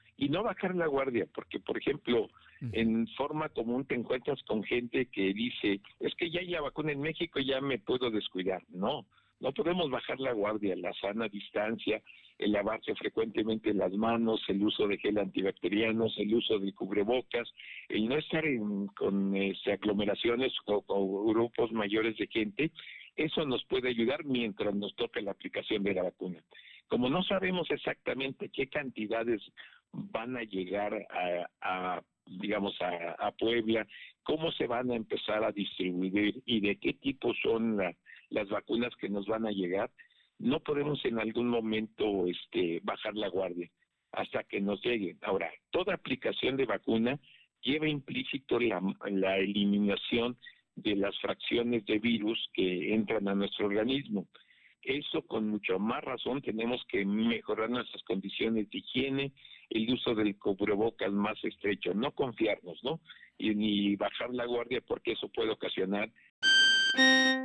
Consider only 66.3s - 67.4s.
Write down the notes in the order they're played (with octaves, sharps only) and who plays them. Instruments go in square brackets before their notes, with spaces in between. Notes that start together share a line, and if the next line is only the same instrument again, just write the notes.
[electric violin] G6
C4 A#6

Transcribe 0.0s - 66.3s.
Y no bajar la guardia, porque, por ejemplo, en forma común te encuentras con gente que dice, es que ya hay vacuna en México, ya me puedo descuidar. No, no podemos bajar la guardia, la sana distancia, el lavarse frecuentemente las manos, el uso de gel antibacterianos, el uso de cubrebocas, el no estar en, con este, aglomeraciones o, o grupos mayores de gente, eso nos puede ayudar mientras nos toque la aplicación de la vacuna. Como no sabemos exactamente qué cantidades van a llegar a, digamos, a, Puebla, cómo se van a empezar a distribuir y de qué tipo son las vacunas que nos van a llegar, no podemos en algún momento este, bajar la guardia hasta que nos lleguen. Ahora, toda aplicación de vacuna lleva implícito la, la eliminación de las fracciones de virus que entran a nuestro organismo. Eso con mucho más razón tenemos que mejorar nuestras condiciones de higiene, el uso del cubrebocas más estrecho, no confiarnos, ¿no? Y ni bajar la guardia porque eso puede ocasionar